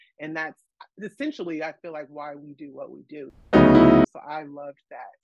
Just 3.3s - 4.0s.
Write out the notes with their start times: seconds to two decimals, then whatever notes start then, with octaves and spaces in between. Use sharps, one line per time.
3.53 D2 C#3 F#3 B3 D#4
3.75 E4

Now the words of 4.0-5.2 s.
So I loved that